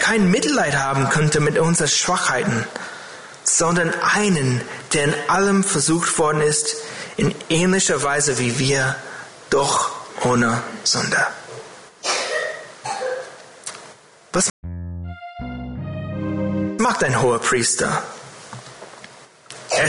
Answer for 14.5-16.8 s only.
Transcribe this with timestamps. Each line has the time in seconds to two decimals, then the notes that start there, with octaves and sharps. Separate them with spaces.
14.64 F2
15.02 F5
15.40 C2 B3
15.77 G2 C#3 E3 D#5
16.09 G3 D#4 C5